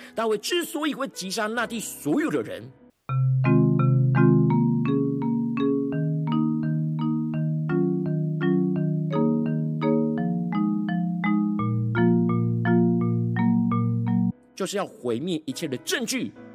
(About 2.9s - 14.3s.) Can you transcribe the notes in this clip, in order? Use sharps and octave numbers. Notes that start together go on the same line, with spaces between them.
C3
D#3 G#3 C4 F4
C3
D#3 G#3 C4 F4
A#3
C#4 G#4
A#3
C#4 G#4
D#3
A#3 D#4
D#3
A#3 D#4
D#3
F#3 C#4 F4
D#3
F#3 C#4 F4
D#3
A#3 D#4 G#4 C#5
D#3
A#3 D#4 G#4 C#5
F3
G#3 D#4
F3
G#3 D#4
A#2
F3 A#3 F4
A#2
F3 A#3 F4
A#2
F#3 A#3
A#2
F#3 A#3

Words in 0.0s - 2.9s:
大卫之所以会击杀那地所有的人，